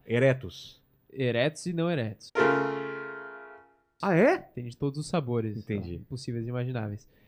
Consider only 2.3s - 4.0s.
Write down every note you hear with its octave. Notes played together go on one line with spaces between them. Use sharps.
C#3 A3 F4 A#4